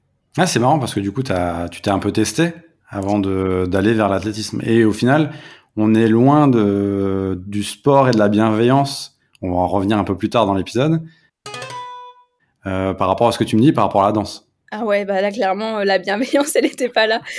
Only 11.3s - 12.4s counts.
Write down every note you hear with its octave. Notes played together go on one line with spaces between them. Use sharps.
G#4
B3
C5
B4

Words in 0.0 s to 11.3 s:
Ah, c'est marrant parce que du coup, as, tu t'es un peu testé avant d'aller vers l'athlétisme. Et au final, on est loin de, du sport et de la bienveillance. On va en revenir un peu plus tard dans l'épisode